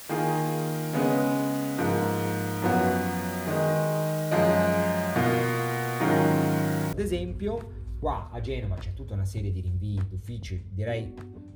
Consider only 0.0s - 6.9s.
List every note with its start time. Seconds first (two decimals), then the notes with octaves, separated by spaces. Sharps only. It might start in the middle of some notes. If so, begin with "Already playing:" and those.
0.09 D#3 A#3 F4 G#4
0.93 C#3 G#3 B3
1.78 G#2 F3 A#3
2.62 F#2 F3 B3 F#4
3.47 D#3 G#3 D#4
4.31 F#2 F3 G#3
5.15 B2 A#3 F4
6.00 G#2 D#3 F#3 C#4 F4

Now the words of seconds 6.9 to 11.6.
Ad esempio, qua a Genova c'è tutta una serie di rinvii d'uffici, direi